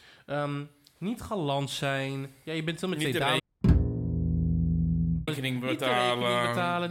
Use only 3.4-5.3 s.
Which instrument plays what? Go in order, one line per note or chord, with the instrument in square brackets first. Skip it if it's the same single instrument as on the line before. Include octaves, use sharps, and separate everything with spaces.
[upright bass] A#1 E2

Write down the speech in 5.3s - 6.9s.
rekening Niet de betalen. rekening betalen.